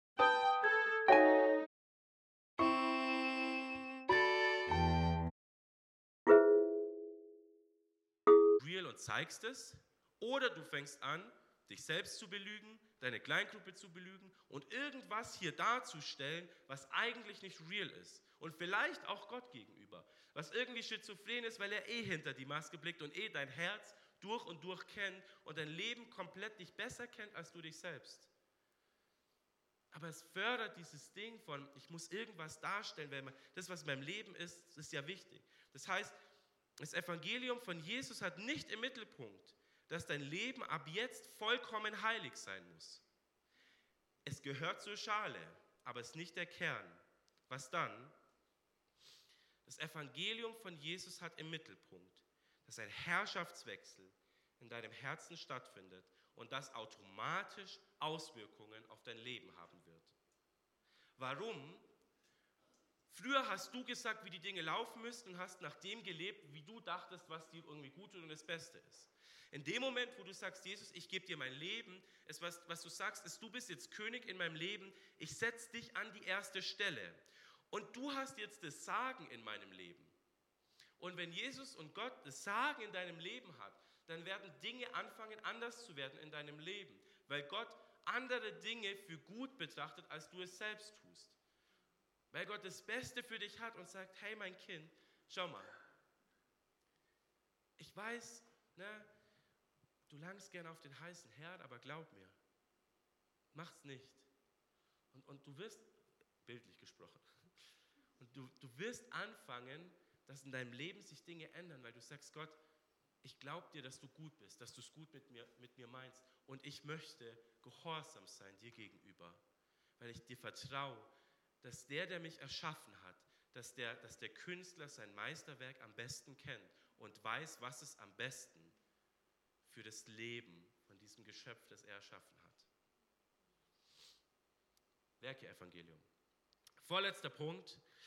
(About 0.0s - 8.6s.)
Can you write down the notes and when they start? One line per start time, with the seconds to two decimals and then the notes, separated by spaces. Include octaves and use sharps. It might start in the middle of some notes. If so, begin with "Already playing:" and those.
0.19 B4 G5 A5 D#6
0.64 A4 G#6
1.08 D#4 F#4 A4 C#5 E5 G5 G#5 A#6
2.59 C4 E4 C#6 E7
4.09 F#4 A4 D5 B5 A6
4.71 E2 G5 A5
6.27 E4 F4 G#4 B4 C5 E5
8.27 E4 G#4 D#6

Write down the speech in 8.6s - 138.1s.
real und zeigst es, oder du fängst an, dich selbst zu belügen, deine Kleingruppe zu belügen und irgendwas hier darzustellen, was eigentlich nicht real ist. Und vielleicht auch Gott gegenüber. Was irgendwie schizophren ist, weil er eh hinter die Maske blickt und eh dein Herz durch und durch kennt und dein Leben komplett dich besser kennt als du dich selbst. Aber es fördert dieses Ding von, ich muss irgendwas darstellen, weil das, was in meinem Leben ist, ist ja wichtig. Das heißt, das Evangelium von Jesus hat nicht im Mittelpunkt, dass dein Leben ab jetzt vollkommen heilig sein muss. Es gehört zur Schale, aber es ist nicht der Kern. Was dann? Das Evangelium von Jesus hat im Mittelpunkt, dass ein Herrschaftswechsel in deinem Herzen stattfindet und das automatisch Auswirkungen auf dein Leben haben wird. Warum? Früher hast du gesagt, wie die Dinge laufen müssten und hast nach dem gelebt, wie du dachtest, was dir irgendwie gut tut und das Beste ist. In dem Moment, wo du sagst, Jesus, ich gebe dir mein Leben, ist was, was du sagst, ist, du bist jetzt König in meinem Leben, ich setze dich an die erste Stelle. Und du hast jetzt das Sagen in meinem Leben. Und wenn Jesus und Gott das Sagen in deinem Leben hat, dann werden Dinge anfangen anders zu werden in deinem Leben, weil Gott andere Dinge für gut betrachtet, als du es selbst tust. Weil Gott das Beste für dich hat und sagt, hey mein Kind, schau mal, ich weiß, ne, du langst gerne auf den heißen Herd, aber glaub mir, mach's nicht. Und, und du wirst, bildlich gesprochen, und du, du wirst anfangen, dass in deinem Leben sich Dinge ändern, weil du sagst, Gott, ich glaube dir, dass du gut bist, dass du es gut mit mir, mit mir meinst. Und ich möchte gehorsam sein dir gegenüber, weil ich dir vertraue, dass der, der mich erschaffen hat, dass der, dass der Künstler sein Meisterwerk am besten kennt und weiß, was es am besten für das Leben von diesem Geschöpf, das er erschaffen hat. Werke-Evangelium. Vorletzter Punkt,